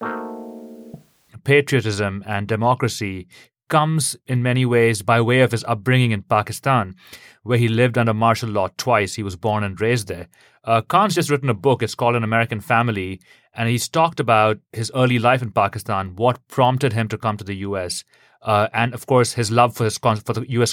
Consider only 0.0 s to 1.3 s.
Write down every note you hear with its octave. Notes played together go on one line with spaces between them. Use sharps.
A3 A#3 D#4 F#4 A#4 C5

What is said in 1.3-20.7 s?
patriotism and democracy comes in many ways by way of his upbringing in Pakistan, where he lived under martial law twice. He was born and raised there. Uh, Khan's just written a book. It's called An American Family, and he's talked about his early life in Pakistan, what prompted him to come to the U.S., uh, and of course his love for his for the U.S.